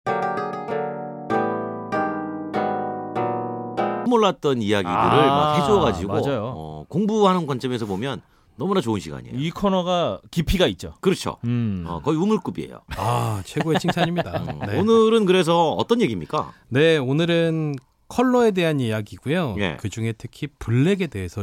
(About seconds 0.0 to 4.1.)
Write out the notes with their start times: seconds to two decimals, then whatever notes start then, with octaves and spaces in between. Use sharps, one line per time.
0.06 D3 F#3 A#3 G4
0.22 G4
0.37 G#4
0.53 G#4
0.68 D3 F#3 A#3
1.30 A2 E3 G3 B3 G4
1.92 G2 D#3 G#3 G4
2.54 G#2 D#3 G3 B3 F#4
3.16 A#2 F#3 B3
3.77 A#2 F3 G#3 B3 C4